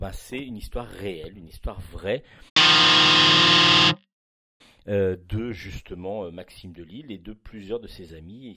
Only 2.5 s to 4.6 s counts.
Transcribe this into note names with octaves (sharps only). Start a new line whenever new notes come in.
D#3 F3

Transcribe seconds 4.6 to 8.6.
euh, de justement euh, Maxime Delille et de plusieurs de ses amis.